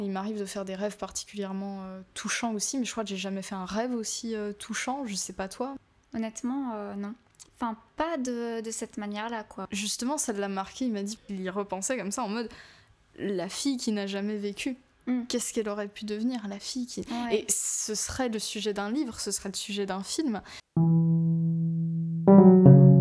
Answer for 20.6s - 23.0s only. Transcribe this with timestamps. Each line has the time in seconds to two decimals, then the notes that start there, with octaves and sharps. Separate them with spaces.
20.77 E3
22.28 G3
22.38 F#3
22.66 C#3